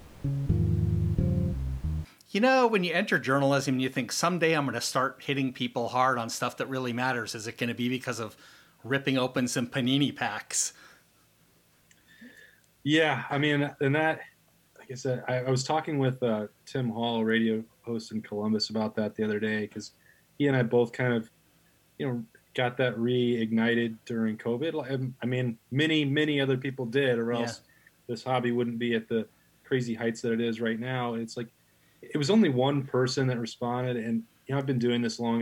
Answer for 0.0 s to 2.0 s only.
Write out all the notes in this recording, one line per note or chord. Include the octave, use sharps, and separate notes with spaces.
C#3
E2 G#2 D#3 F3
E2 G2 C#3 F3
C2
D#2